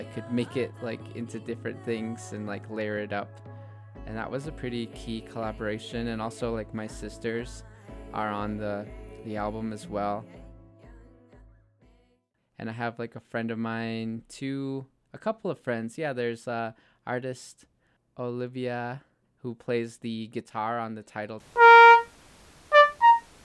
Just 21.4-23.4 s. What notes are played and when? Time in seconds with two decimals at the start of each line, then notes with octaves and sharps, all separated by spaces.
21.59 A#4
22.73 D5
23.02 A#5